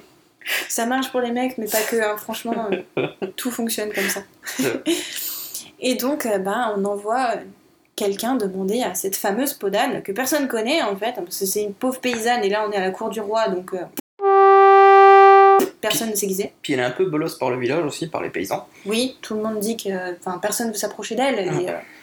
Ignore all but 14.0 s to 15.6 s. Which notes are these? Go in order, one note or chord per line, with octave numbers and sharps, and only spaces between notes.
G4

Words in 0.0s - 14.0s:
Ça marche pour les mecs, mais pas que. hein. Franchement, euh, tout fonctionne comme ça. Et donc, euh, ben, on envoie quelqu'un demander à cette fameuse Podane, que personne connaît en fait, parce que c'est une pauvre paysanne, et là on est à la cour du roi, donc euh,